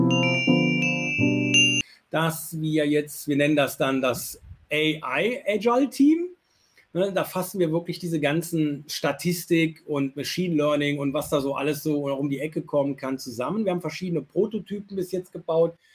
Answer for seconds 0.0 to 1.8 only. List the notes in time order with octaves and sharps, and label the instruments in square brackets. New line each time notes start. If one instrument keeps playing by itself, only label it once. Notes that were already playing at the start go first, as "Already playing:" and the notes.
Already playing: [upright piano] C3 F3 B3 E4
[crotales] F7
D7
D7
[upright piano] D3 F3 B3
[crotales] E7
[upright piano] B2 G3 D4
[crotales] F7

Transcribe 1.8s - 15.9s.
dass wir jetzt, wir nennen das dann das AI Agile Team. Ne, da fassen wir wirklich diese ganzen Statistik und Machine Learning und was da so alles so um die Ecke kommen kann zusammen. Wir haben verschiedene Prototypen bis jetzt gebaut.